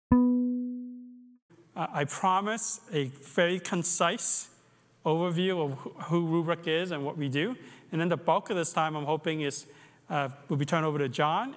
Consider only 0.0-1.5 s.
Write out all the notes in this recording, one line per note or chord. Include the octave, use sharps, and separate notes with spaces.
B3